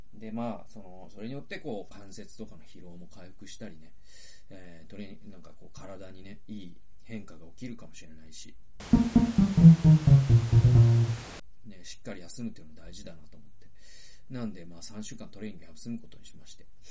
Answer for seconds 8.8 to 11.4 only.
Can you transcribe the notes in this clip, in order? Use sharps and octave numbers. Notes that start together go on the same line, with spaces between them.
A#3
A#3
G3
D#3
E3
D#3
C#3
A#2
A#2
B2
A#2